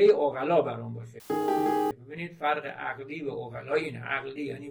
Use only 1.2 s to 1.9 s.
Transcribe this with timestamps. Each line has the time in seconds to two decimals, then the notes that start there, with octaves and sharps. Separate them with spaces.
1.30 D#3 G#4
1.48 G4
1.56 D#3
1.66 G#4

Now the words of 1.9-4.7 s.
ببینید فرق عقلی و اوغلا این عقلی یعنی